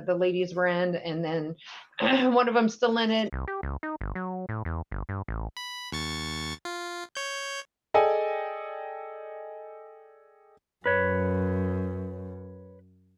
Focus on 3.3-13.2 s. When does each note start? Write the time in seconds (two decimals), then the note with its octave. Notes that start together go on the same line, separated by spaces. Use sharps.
3.33 C2
3.48 G4
3.63 C#2
3.83 D#4
4.01 G1
4.15 F#3
4.49 A2
4.65 E2
4.91 G1
5.09 G2
5.28 A1
5.57 B5
5.92 D#2 C#6 A6
6.65 F4
7.15 C#5 G6
7.94 G#4 A4 D5 D#5 G5 G#5
10.86 F#2 B4 C#5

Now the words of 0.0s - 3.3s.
the ladies were in. And then one of them still in it.